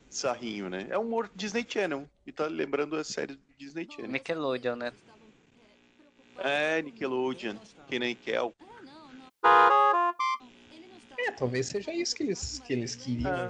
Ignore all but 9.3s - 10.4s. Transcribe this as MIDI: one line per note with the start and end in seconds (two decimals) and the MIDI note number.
9.44 9.69 65
9.44 9.69 68
9.44 9.69 70
9.44 9.69 71
9.69 9.92 68
9.69 9.92 73
9.93 10.10 65
10.20 10.34 84
10.20 10.34 86